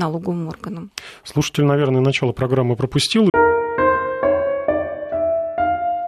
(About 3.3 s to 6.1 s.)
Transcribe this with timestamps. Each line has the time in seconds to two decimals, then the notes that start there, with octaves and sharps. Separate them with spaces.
3.34 A#4
3.78 C5
4.23 C#5
4.68 D5
5.12 E5
5.58 F5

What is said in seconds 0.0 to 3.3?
налоговым органам. Слушатель, наверное, начало программы пропустил